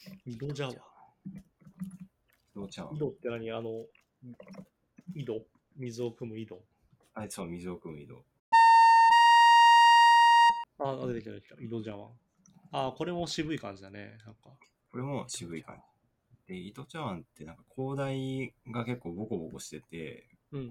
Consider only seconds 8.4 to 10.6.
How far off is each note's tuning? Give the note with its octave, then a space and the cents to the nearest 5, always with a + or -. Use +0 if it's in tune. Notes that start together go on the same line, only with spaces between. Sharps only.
A#5 -35
A#5 +10